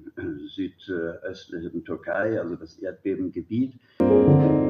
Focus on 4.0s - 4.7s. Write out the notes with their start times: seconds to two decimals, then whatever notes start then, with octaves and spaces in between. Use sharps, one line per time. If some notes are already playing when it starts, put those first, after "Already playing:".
Already playing: G3 A#3 C4 D4 F4
4.10 G#4
4.27 D3
4.44 D#4